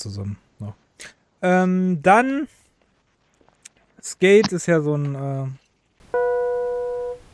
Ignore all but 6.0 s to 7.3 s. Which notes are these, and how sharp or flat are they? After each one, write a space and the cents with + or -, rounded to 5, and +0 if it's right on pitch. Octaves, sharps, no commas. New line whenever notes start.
B4 -15 F5 +30